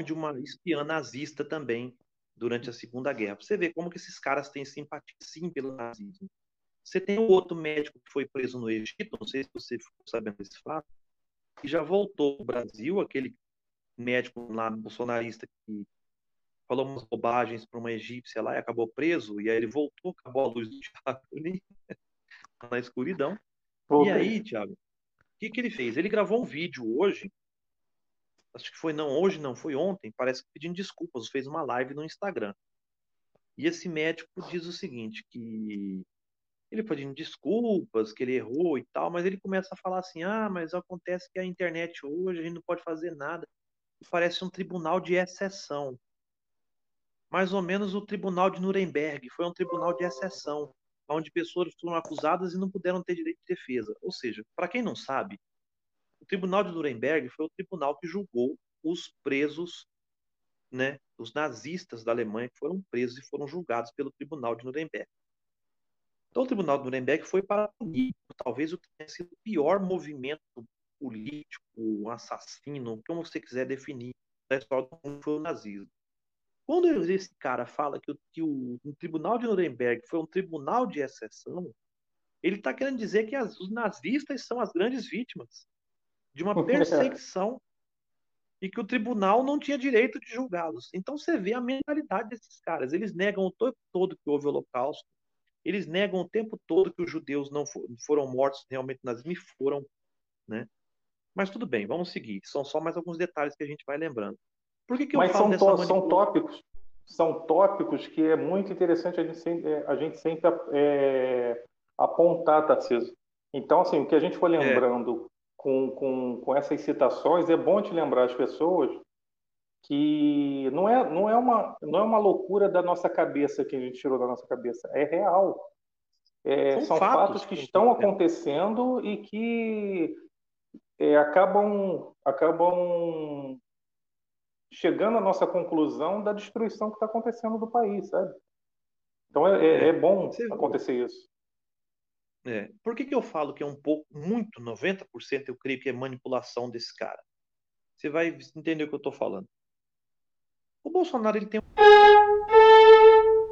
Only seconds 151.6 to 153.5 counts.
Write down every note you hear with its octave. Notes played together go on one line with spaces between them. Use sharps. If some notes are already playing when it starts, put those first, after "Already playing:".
G#4
A4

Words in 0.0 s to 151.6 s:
de uma espiã nazista também durante a Segunda Guerra. Pra você ver como que esses caras têm simpatia sim pelo nazismo. Você tem um outro médico que foi preso no Egito, não sei se você ficou sabendo desse fato, que já voltou ao Brasil, aquele médico lá bolsonarista que falou umas bobagens para uma egípcia lá e acabou preso, e aí ele voltou, acabou a luz do Thiago ali, na escuridão. Voltei. E aí, Thiago, o que, que ele fez? Ele gravou um vídeo hoje, acho que foi não hoje, não, foi ontem, parece que pedindo desculpas, fez uma live no Instagram. E esse médico diz o seguinte, que ele pedindo desculpas, que ele errou e tal, mas ele começa a falar assim: ah, mas acontece que a internet hoje a gente não pode fazer nada. E parece um tribunal de exceção. Mais ou menos o tribunal de Nuremberg foi um tribunal de exceção, onde pessoas foram acusadas e não puderam ter direito de defesa. Ou seja, para quem não sabe, o tribunal de Nuremberg foi o tribunal que julgou os presos, né, os nazistas da Alemanha que foram presos e foram julgados pelo tribunal de Nuremberg. Então, o Tribunal de Nuremberg foi para punir, talvez o que tenha sido o pior movimento político, um assassino, como você quiser definir, da história do mundo foi o nazismo. Quando esse cara fala que o, que o, o Tribunal de Nuremberg foi um tribunal de exceção, ele está querendo dizer que as, os nazistas são as grandes vítimas de uma perseguição e que o tribunal não tinha direito de julgá-los. Então você vê a mentalidade desses caras. Eles negam o tempo todo que houve o Holocausto, Eles negam o tempo todo que os judeus não foram mortos realmente nazismo e foram, né? Mas tudo bem, vamos seguir. São só mais alguns detalhes que a gente vai lembrando. Por que, que eu Mas falo são, to são tópicos, são tópicos que é muito interessante a gente sempre, é, a gente sempre é, apontar, Tarcísio. Então, assim, o que a gente for é. lembrando é. com, com, com essas citações, é bom te lembrar as pessoas que não é, não, é uma, não é uma loucura da nossa cabeça que a gente tirou da nossa cabeça, é real. É, são, são fatos, fatos, que estão acontecendo e que é, acabam, acabam chegando à nossa conclusão da destruição que está acontecendo do país, sabe? Então é, é, é bom acontecer isso. É. Por que, que eu falo que é um pouco, muito, 90% eu creio que é manipulação desse cara? Você vai entender o que eu estou falando. O Bolsonaro ele tem